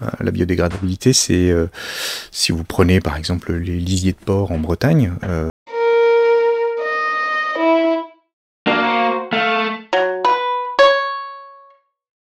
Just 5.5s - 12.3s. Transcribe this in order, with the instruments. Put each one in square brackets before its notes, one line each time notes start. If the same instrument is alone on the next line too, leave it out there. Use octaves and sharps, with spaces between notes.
[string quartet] A#4
D#5
E4
[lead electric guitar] A#3 [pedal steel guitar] D4 F#4 F5
[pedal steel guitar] F#4 C5
[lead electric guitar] A3 [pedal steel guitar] F5
[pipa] F#3
B4
C#5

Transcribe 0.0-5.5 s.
Euh, la biodégradabilité, c'est si vous prenez par exemple les lisiers de porc en Bretagne,